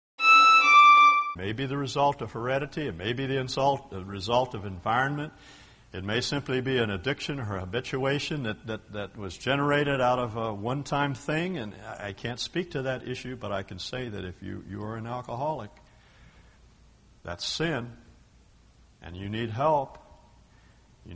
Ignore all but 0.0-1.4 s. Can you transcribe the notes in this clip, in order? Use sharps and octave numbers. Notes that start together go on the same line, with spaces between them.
E6
D6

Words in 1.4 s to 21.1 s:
may be the result of heredity. It may be the, insult, the result of environment. It may simply be an addiction or habituation that, that, that was generated out of a one time thing. And I can't speak to that issue, but I can say that if you, you are an alcoholic, that's sin, and you need help. You